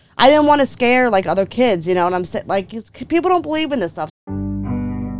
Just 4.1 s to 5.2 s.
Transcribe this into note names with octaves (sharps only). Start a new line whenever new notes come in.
G1 G2 D3 G3 D4
B2